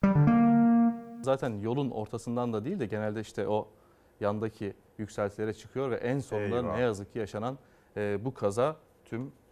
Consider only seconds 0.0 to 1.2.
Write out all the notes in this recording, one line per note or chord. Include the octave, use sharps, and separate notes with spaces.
G3
D3
A#3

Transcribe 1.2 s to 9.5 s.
Zaten yolun ortasından da değil de genelde işte o yandaki yükseltilere çıkıyor ve en sonunda Eyvah. ne yazık ki yaşanan e, bu kaza tüm